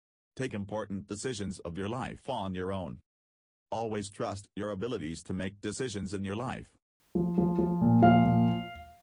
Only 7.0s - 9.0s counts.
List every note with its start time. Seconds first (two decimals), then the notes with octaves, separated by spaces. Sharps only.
7.15 F3
7.38 F3
7.59 F3
7.81 A#2
8.02 F3 F5
8.24 A#2